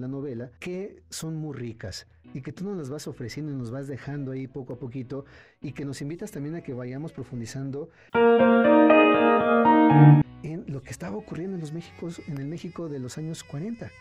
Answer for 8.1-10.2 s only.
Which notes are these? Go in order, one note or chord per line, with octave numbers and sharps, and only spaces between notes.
A#3 A#4
A#3 C5
D#4 D5
G#4 D#5
A#3
A#3
D#4 A#5
D3 G#5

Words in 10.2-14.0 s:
en lo que estaba ocurriendo en los Méxicos, en el México de los años 40.